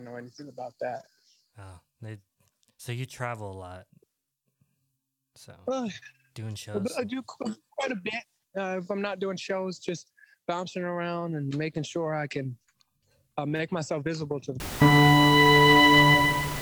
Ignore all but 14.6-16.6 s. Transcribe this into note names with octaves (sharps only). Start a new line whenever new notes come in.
D3 B5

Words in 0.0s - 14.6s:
know anything about that. Oh, they, so you travel a lot. So Well, doing shows. I do quite a bit. Uh, if I'm not doing shows, just bouncing around and making sure I can uh, make myself visible to the